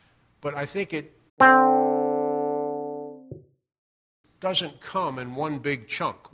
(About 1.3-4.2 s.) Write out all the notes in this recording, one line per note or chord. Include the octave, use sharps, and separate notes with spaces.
D3 C4